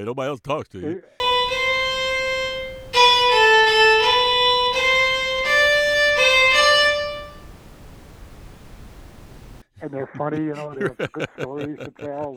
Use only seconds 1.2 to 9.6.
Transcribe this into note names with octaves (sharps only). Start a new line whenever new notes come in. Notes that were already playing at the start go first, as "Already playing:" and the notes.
Already playing: B4
C5
B4
A4
A4
B4
C5
D5
C5
D5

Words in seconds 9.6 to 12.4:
And they're funny, you know. They have good stories to tell.